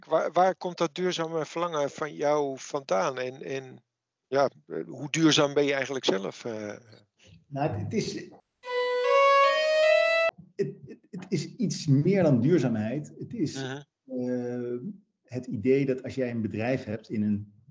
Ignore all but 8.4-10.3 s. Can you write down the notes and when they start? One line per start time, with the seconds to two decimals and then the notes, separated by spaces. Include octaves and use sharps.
8.65 B4
9.04 C#5
9.43 D#5
9.83 E5